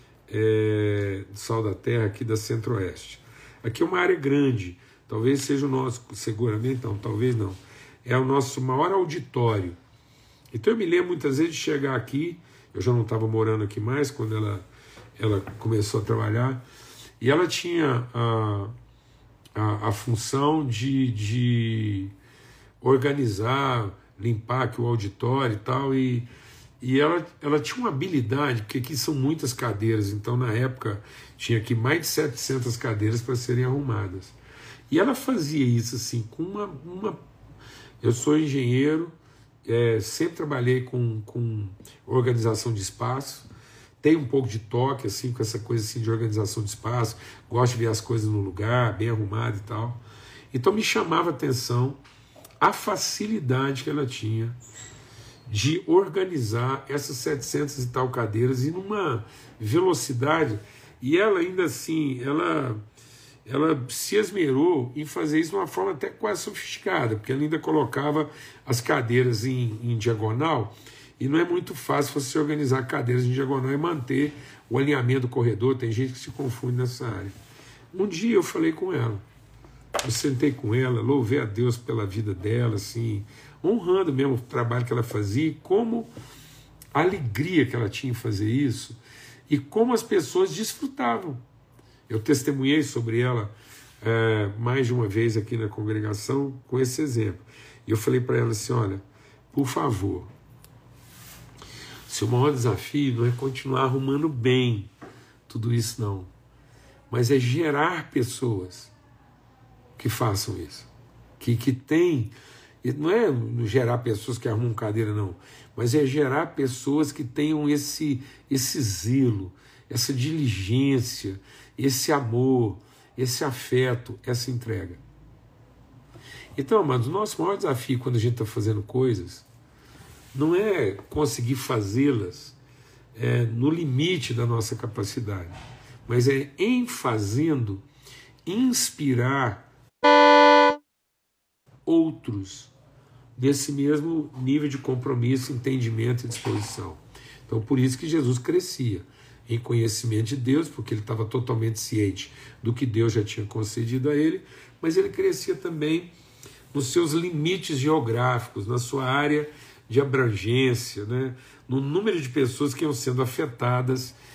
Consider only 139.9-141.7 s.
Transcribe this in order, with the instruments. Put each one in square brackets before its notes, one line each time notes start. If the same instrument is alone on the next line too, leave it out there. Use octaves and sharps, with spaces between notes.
[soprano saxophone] D4 [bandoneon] B4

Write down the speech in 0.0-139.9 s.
é, Sal da Terra, aqui da Centro-Oeste. Aqui é uma área grande, talvez seja o nosso, seguramente não, talvez não, é o nosso maior auditório. Então eu me lembro muitas vezes de chegar aqui, eu já não estava morando aqui mais quando ela, ela começou a trabalhar, e ela tinha a, a, a função de, de organizar, limpar aqui o auditório e tal, e e ela, ela tinha uma habilidade, porque aqui são muitas cadeiras, então na época tinha aqui mais de 700 cadeiras para serem arrumadas. E ela fazia isso assim, com uma. uma... Eu sou engenheiro, é, sempre trabalhei com, com organização de espaço, tenho um pouco de toque, assim, com essa coisa assim de organização de espaço, gosto de ver as coisas no lugar, bem arrumado e tal. Então me chamava a atenção a facilidade que ela tinha de organizar essas 700 e tal cadeiras e numa velocidade. E ela ainda assim, ela, ela se esmerou em fazer isso de uma forma até quase sofisticada, porque ela ainda colocava as cadeiras em, em diagonal. E não é muito fácil você organizar cadeiras em diagonal e manter o alinhamento do corredor. Tem gente que se confunde nessa área. Um dia eu falei com ela, eu sentei com ela, louvei a Deus pela vida dela, assim, honrando mesmo o trabalho que ela fazia e como a alegria que ela tinha em fazer isso e como as pessoas desfrutavam. Eu testemunhei sobre ela é, mais de uma vez aqui na congregação com esse exemplo. E eu falei para ela assim: olha, por favor, seu maior desafio não é continuar arrumando bem tudo isso, não, mas é gerar pessoas que façam isso, que, que tem. Não é gerar pessoas que arrumam cadeira, não, mas é gerar pessoas que tenham esse, esse zelo, essa diligência, esse amor, esse afeto, essa entrega. Então, amados, o nosso maior desafio quando a gente está fazendo coisas não é conseguir fazê-las é, no limite da nossa capacidade, mas é em fazendo inspirar